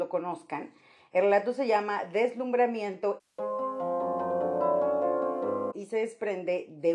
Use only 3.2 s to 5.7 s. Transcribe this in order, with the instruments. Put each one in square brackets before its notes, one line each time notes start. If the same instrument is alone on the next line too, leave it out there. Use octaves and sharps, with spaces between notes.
[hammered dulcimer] G#3 [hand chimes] C5
[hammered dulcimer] C4
F3
F#2
[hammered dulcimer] F#2 [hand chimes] C#5
[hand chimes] C5
[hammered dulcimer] D3 [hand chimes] C#5
[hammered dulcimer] E4
C#4
[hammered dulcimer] F4 [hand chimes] C5
[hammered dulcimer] C4
[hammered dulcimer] G#2 [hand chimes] B4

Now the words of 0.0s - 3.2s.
lo conozcan. El relato se llama Deslumbramiento